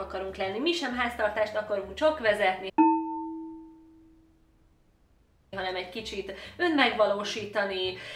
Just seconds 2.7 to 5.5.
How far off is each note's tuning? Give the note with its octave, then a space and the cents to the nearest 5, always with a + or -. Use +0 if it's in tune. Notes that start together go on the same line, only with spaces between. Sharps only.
E4 -35 A5 +30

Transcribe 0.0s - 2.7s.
akarunk lenni, mi sem háztartást akarunk csak vezetni,